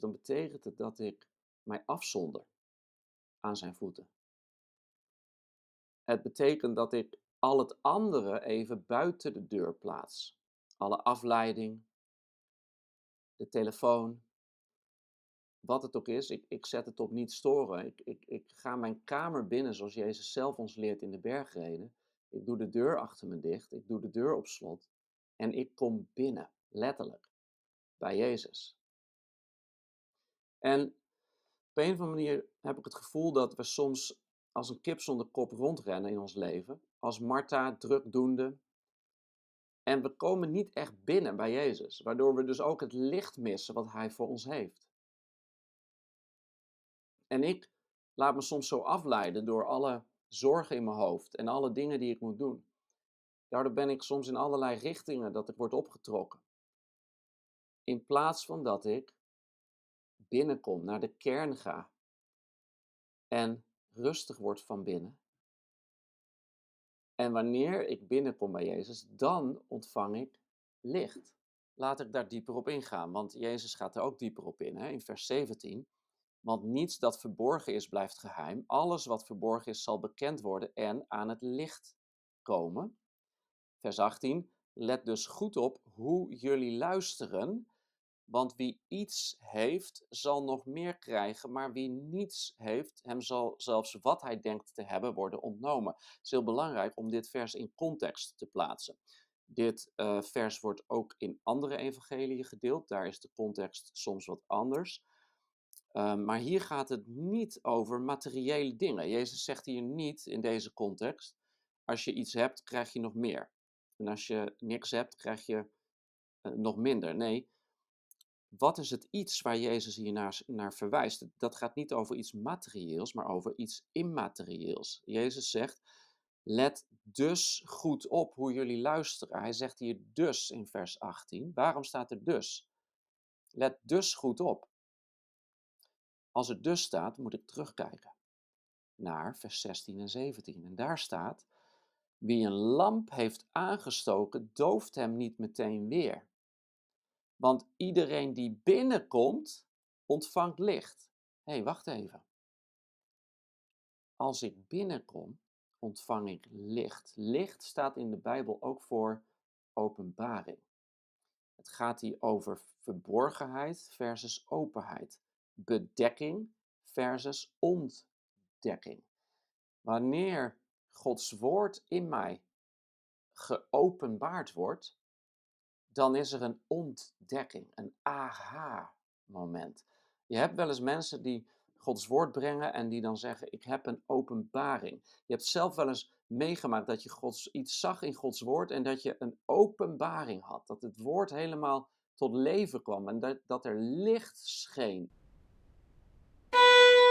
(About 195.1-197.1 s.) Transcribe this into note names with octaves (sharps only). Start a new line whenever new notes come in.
B4